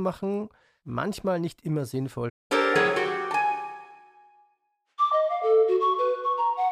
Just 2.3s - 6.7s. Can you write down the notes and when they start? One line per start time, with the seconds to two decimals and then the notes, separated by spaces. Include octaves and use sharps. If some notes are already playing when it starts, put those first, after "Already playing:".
2.51 D4 G4 A4 A#4 C5 C#5
2.75 A2 F#3 G#4 A4 C#5
2.96 F#4 G4
3.31 G#5 A5
4.99 D6
5.13 D#5
5.30 F5
5.43 A4
5.68 F#4
5.81 C#6
5.98 B4
6.24 C#6
6.38 A#5
6.57 F#5